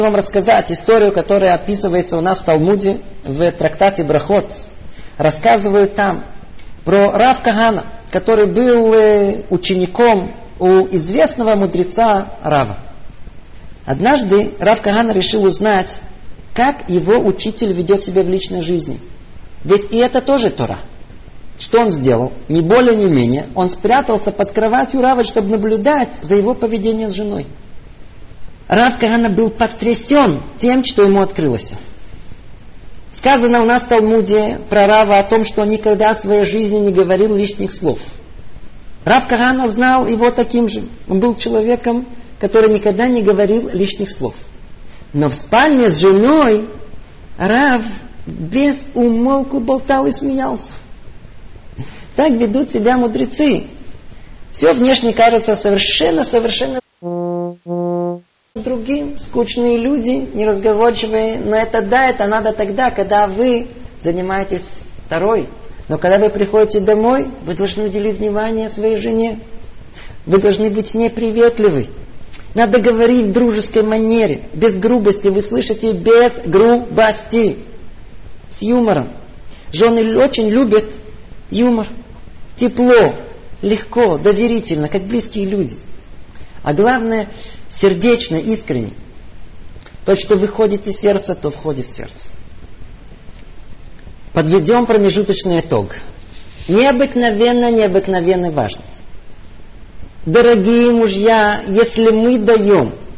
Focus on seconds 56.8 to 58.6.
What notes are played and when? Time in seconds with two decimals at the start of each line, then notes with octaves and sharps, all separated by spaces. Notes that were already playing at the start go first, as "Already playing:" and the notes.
57.03 F3
57.68 F3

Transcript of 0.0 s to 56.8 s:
вам рассказать историю, которая описывается у нас в Талмуде, в трактате Брахот. Рассказывают там про Рав Кагана, который был э, учеником у известного мудреца Рава. Однажды Рав Кагана решил узнать, как его учитель ведет себя в личной жизни– ведь и это тоже Тора. Что он сделал? Ни более, ни менее. Он спрятался под кроватью Рава, чтобы наблюдать за его поведением с женой. Рав Кагана был потрясен тем, что ему открылось. Сказано у нас в Талмуде про Рава о том, что он никогда в своей жизни не говорил лишних слов. Рав Кагана знал его таким же. Он был человеком, который никогда не говорил лишних слов. Но в спальне с женой Рав без умолку болтал и смеялся. Так ведут себя мудрецы. Все внешне кажется совершенно-совершенно